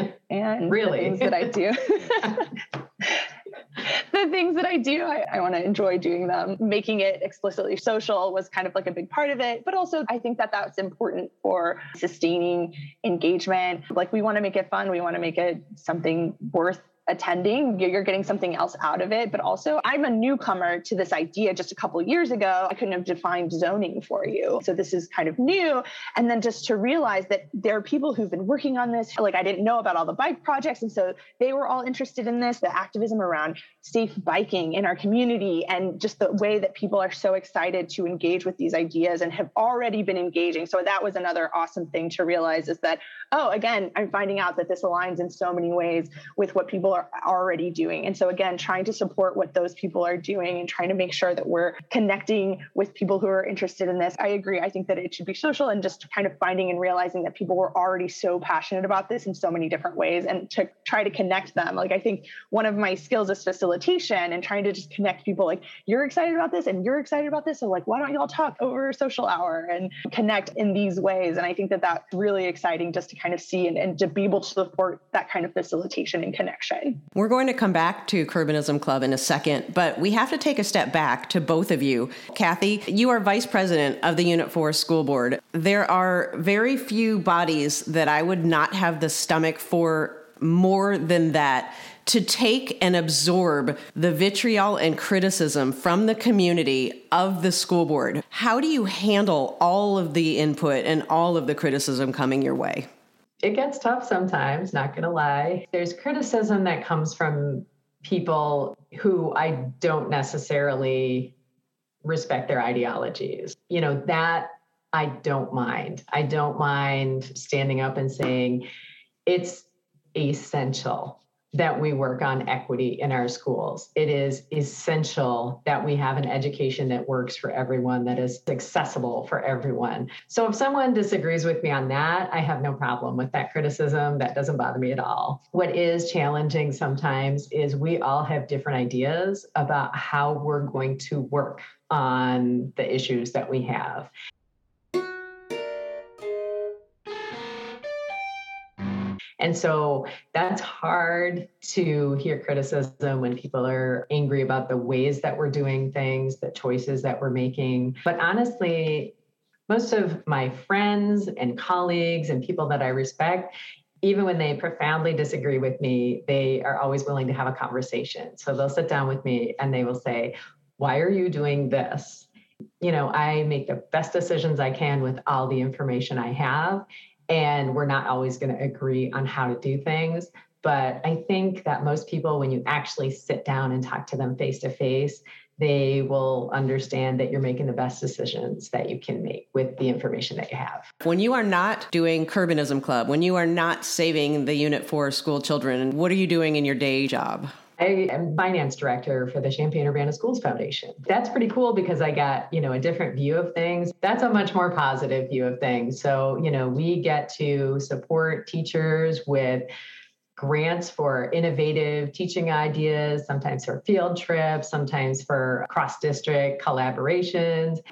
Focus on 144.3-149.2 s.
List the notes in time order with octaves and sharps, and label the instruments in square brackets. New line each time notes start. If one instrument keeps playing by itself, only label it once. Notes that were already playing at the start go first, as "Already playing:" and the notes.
[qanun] F#4
[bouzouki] A3 D4 [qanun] A#4
[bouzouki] G#3 A3 D#5
[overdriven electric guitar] G#4 A4
B3 A#4
D5
G5
G2 B2